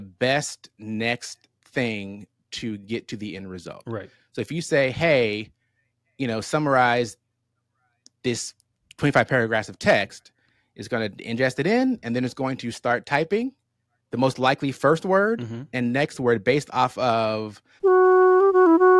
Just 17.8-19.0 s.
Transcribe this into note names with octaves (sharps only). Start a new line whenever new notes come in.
G4
F#4
G4
F#4
E4
F#4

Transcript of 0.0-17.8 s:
best next thing to get to the end result. right, So if you say, hey, you know, summarize this 25 paragraphs of text, it's going to ingest it in and then it's going to start typing the most likely first word Mhm. and next word based off of